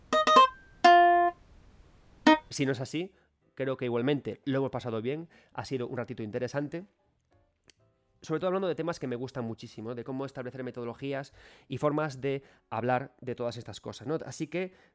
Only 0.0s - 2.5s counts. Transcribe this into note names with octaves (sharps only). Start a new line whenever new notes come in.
D#5
D#5
C5
F4
D#4